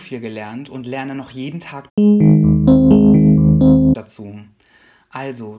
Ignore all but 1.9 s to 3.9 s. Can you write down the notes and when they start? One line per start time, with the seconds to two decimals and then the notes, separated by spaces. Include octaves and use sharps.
1.98 G#3
2.20 D#3
2.44 D#2
2.67 C4
2.91 G#3
3.14 D#3
3.37 D#2
3.61 C4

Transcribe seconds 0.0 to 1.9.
viel gelernt und lerne noch jeden Tag